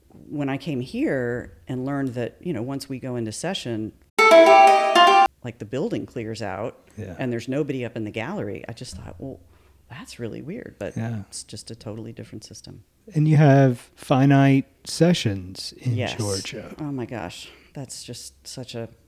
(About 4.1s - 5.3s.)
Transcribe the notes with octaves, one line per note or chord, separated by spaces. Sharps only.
A4
E4
G4
D#5
F4
G4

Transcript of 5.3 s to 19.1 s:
like the building clears out yeah. and there's nobody up in the gallery, I just thought, well, that's really weird, but yeah. it's just a totally different system. And you have finite sessions in yes. Georgia. Oh my gosh, that's just such a.